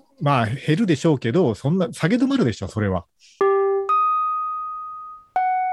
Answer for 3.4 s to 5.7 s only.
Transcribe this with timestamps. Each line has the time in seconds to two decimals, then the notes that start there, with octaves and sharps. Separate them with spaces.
3.41 G4
3.89 D#6
5.36 F#5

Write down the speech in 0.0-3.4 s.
まあ減るでしょうけど、そんな、下げ止まるでしょ、それは。